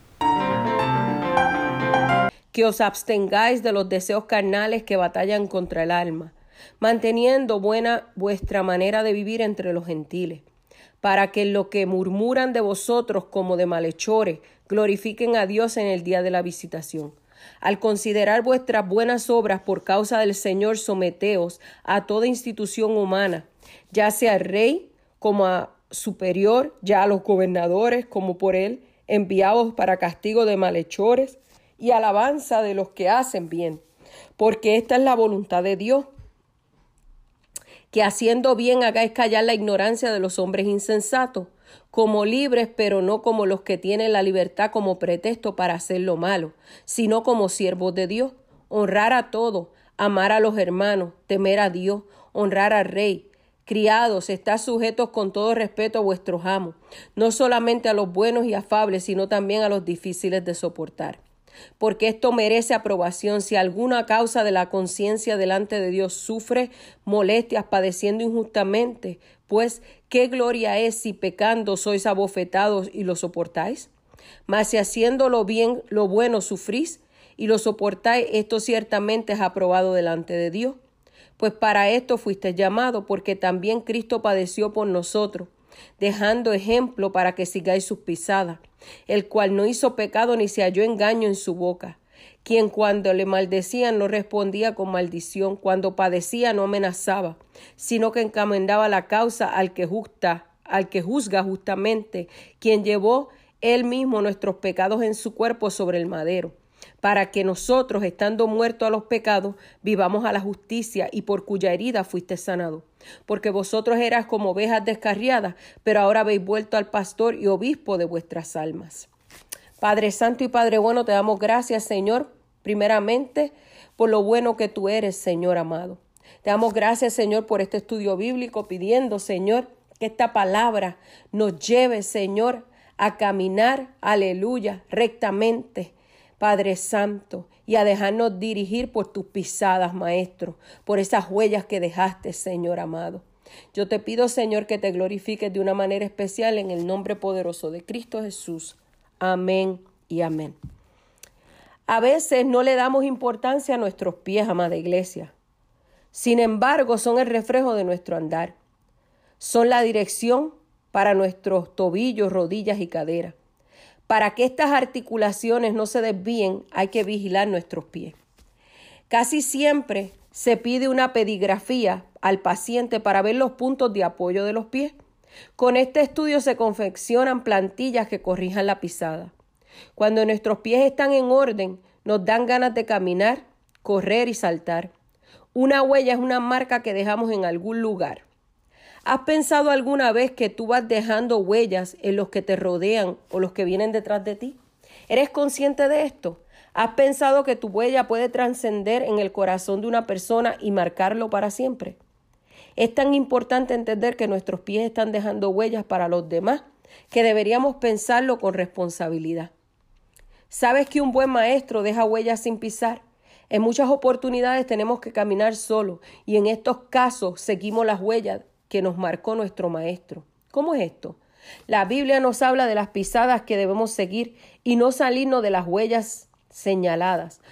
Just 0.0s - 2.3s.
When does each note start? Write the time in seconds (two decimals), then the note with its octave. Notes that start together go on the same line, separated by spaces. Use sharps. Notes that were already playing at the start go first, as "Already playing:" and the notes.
0.21 D3 A#5
0.36 G3 C4
0.50 A#2
0.65 A3 C4
0.79 C3 A5
0.94 G3 A#3
1.08 D3
1.22 F3 C4
1.37 F2 G5
1.51 D3 F3
1.65 C3
1.80 F3 A3 C4
1.94 C3 G5
2.09 G3 C4 F5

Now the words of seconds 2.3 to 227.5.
que os abstengáis de los deseos carnales que batallan contra el alma, manteniendo buena vuestra manera de vivir entre los gentiles, para que lo que murmuran de vosotros como de malhechores glorifiquen a Dios en el día de la visitación. Al considerar vuestras buenas obras por causa del Señor, someteos a toda institución humana, ya sea el rey como a superior, ya a los gobernadores como por él, enviados para castigo de malhechores y alabanza de los que hacen bien, porque esta es la voluntad de Dios, que haciendo bien hagáis callar la ignorancia de los hombres insensatos, como libres, pero no como los que tienen la libertad como pretexto para hacer lo malo, sino como siervos de Dios, honrar a todos, amar a los hermanos, temer a Dios, honrar al rey, Criados, estad sujetos con todo respeto a vuestros amos, no solamente a los buenos y afables, sino también a los difíciles de soportar. Porque esto merece aprobación si alguna causa de la conciencia delante de Dios sufre molestias padeciendo injustamente, pues qué gloria es si pecando sois abofetados y lo soportáis. Mas si haciendo lo bien, lo bueno sufrís y lo soportáis, esto ciertamente es aprobado delante de Dios pues para esto fuiste llamado, porque también Cristo padeció por nosotros, dejando ejemplo para que sigáis sus pisadas, el cual no hizo pecado ni se halló engaño en su boca, quien cuando le maldecían no respondía con maldición, cuando padecía no amenazaba, sino que encomendaba la causa al que justa, al que juzga justamente, quien llevó él mismo nuestros pecados en su cuerpo sobre el madero para que nosotros, estando muertos a los pecados, vivamos a la justicia y por cuya herida fuiste sanado. Porque vosotros eras como ovejas descarriadas, pero ahora habéis vuelto al pastor y obispo de vuestras almas. Padre Santo y Padre bueno, te damos gracias, Señor, primeramente por lo bueno que tú eres, Señor amado. Te damos gracias, Señor, por este estudio bíblico, pidiendo, Señor, que esta palabra nos lleve, Señor, a caminar, aleluya, rectamente Padre Santo, y a dejarnos dirigir por tus pisadas, Maestro, por esas huellas que dejaste, Señor amado. Yo te pido, Señor, que te glorifiques de una manera especial en el nombre poderoso de Cristo Jesús. Amén y amén. A veces no le damos importancia a nuestros pies, amada iglesia. Sin embargo, son el reflejo de nuestro andar. Son la dirección para nuestros tobillos, rodillas y caderas. Para que estas articulaciones no se desvíen, hay que vigilar nuestros pies. Casi siempre se pide una pedigrafía al paciente para ver los puntos de apoyo de los pies. Con este estudio se confeccionan plantillas que corrijan la pisada. Cuando nuestros pies están en orden, nos dan ganas de caminar, correr y saltar. Una huella es una marca que dejamos en algún lugar. ¿Has pensado alguna vez que tú vas dejando huellas en los que te rodean o los que vienen detrás de ti? ¿Eres consciente de esto? ¿Has pensado que tu huella puede trascender en el corazón de una persona y marcarlo para siempre? Es tan importante entender que nuestros pies están dejando huellas para los demás que deberíamos pensarlo con responsabilidad. ¿Sabes que un buen maestro deja huellas sin pisar? En muchas oportunidades tenemos que caminar solo y en estos casos seguimos las huellas que nos marcó nuestro maestro. ¿Cómo es esto? La Biblia nos habla de las pisadas que debemos seguir y no salirnos de las huellas señaladas.